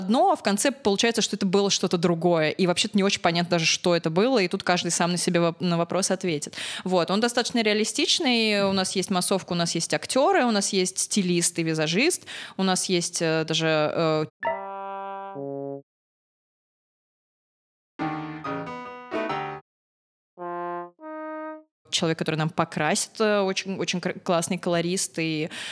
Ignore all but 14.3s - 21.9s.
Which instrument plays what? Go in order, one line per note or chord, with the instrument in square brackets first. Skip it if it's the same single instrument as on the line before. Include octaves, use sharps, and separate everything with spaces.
[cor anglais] G3 [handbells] E5 A#5 A6
[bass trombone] C#3
[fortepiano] D#2 D3 D#3 D4
A1 C#3 D#6
B3
B3
A3 B3 D#4 E4 F#4
D2 G4 F#5 G5 A#5 E6
[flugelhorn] F3
D#4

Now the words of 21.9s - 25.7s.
человек, который нам покрасит, э, очень, очень классный колорист и